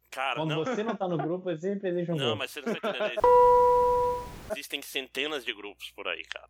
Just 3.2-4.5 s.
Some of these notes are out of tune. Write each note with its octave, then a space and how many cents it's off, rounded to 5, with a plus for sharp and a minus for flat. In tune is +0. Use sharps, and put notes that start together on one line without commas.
B4 +0 B5 -15